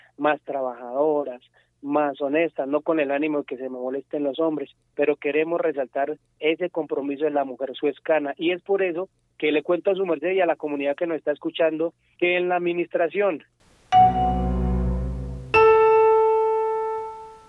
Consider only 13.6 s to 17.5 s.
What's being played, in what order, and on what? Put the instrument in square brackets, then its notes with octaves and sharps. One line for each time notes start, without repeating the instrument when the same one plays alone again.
[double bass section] B1 C3 [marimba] F#5
[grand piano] A4 E7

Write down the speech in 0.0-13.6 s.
más trabajadoras, más honestas, no con el ánimo de que se me molesten los hombres, pero queremos resaltar ese compromiso de la mujer suezcana y es por eso que le cuento a su merced y a la comunidad que nos está escuchando que en la administración